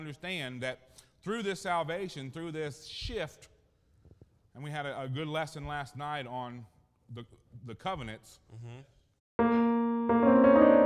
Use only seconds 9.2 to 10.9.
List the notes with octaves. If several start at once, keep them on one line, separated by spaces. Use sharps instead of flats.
A#3
A#3
C#4
C4
C#4
D#4
D4